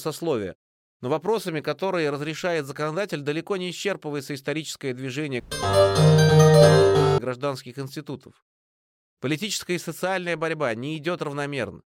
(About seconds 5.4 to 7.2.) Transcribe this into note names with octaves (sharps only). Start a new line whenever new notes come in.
C5
G2
D5
D#3 C5
G5
D#3
D#5
D5
G2 C5
D3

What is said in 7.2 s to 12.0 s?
гражданских институтов. Политическая и социальная борьба не идет равномерно.